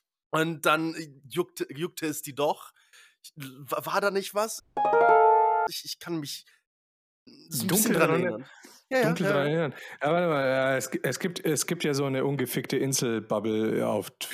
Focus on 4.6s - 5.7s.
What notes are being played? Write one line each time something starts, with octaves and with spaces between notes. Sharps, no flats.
G#5
D#5
A#4
F5
A4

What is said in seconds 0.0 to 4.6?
Und dann juckte, juckte es die doch. War, war da nicht was?